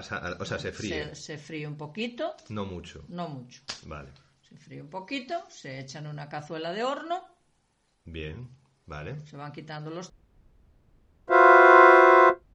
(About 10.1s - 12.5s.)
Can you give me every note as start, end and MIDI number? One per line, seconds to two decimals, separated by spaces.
11.30 12.29 65
11.30 12.29 66
11.30 12.29 71
11.30 12.29 72
11.30 12.29 76
11.30 12.29 77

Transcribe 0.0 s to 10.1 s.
a o sea, se fríe. se, se fríe un poquito, No mucho. no mucho. Vale. Se fríe un poquito, se echa en una cazuela de horno, Bien. Vale. se van quitando los